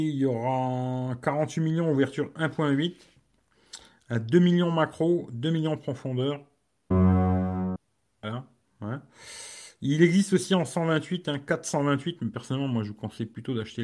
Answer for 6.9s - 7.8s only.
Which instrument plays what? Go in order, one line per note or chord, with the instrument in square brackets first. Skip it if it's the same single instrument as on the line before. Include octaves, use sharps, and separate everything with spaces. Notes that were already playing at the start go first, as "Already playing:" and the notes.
Already playing: [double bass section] F#2